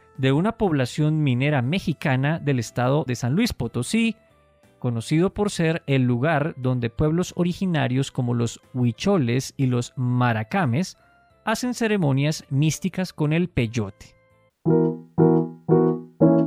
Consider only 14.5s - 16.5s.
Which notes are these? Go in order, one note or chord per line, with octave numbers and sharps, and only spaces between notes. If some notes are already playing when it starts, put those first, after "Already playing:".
E3 B3 F#4 A#4
E3 B3 F#4 A#4
E3 B3 F#4 A#4
E3 A#3 C#4 E4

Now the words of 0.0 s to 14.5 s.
de una población minera mexicana del estado de San Luis Potosí, conocido por ser el lugar donde pueblos originarios como los huicholes y los maracames hacen ceremonias místicas con el peyote.